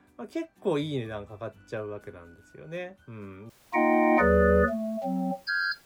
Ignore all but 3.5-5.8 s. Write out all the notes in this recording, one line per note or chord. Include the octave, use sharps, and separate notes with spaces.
A#3 D#4 F4 D#5 F#5 G5
D#2 F#3 G#4 B4 D5
A3
F#3 C4
F6 G6 G#6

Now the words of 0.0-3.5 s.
まあ、結構いい値段かかっちゃうわけなんですよね。うん。